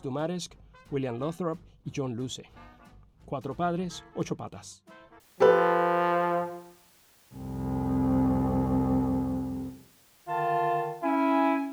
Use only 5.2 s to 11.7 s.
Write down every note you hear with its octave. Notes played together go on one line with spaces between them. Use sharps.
F3 G4 A4 B4
C2 F2
D3 D#3 F4 A5
C#4 E4 G#5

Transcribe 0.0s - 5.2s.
Dumaresque, William Lothrop y John Luce. Cuatro padres, ocho patas.